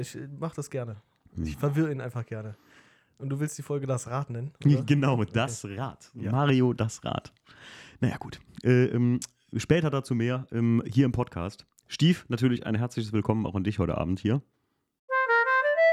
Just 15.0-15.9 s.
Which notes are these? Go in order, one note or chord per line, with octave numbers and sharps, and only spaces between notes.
C5
A#4
C5
D5
E5